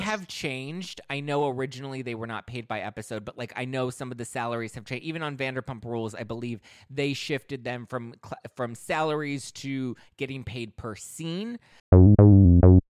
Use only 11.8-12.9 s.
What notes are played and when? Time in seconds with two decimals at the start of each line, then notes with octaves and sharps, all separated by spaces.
11.92 F#2
12.06 G#2
12.19 G#2
12.32 G2
12.45 F2
12.63 F#2